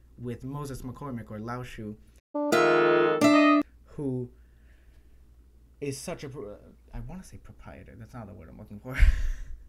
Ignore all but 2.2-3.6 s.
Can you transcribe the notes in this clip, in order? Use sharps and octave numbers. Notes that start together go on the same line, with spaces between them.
D4
F2 D#3 G#3 F4 A4 E5
D4 E5
D#5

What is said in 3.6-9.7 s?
who is such a pro- I want to say proprietor. That's not the word I'm looking for.